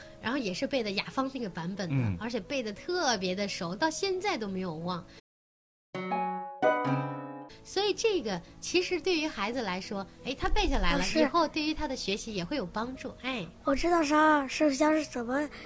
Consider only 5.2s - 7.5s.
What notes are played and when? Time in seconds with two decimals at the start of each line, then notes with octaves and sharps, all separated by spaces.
5.95 F#3
6.11 C#5 G#5
6.62 D4 B4 D#5 F#5
6.84 C#3 C4